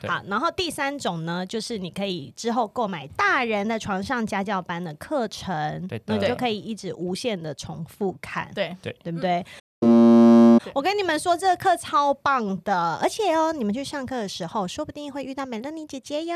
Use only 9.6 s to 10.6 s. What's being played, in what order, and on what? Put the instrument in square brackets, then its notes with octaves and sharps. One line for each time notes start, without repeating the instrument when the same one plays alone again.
[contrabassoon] A#2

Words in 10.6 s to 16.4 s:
我跟你们说，这个课超棒的，而且哦，你们去上课的时候，说不定会遇到美乐妮姐姐哟。